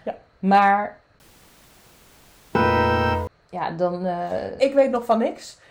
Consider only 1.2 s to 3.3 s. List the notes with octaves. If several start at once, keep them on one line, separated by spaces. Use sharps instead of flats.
F1 F2 A#2 D#4 B4 G5 E6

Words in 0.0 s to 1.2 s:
Ja. Maar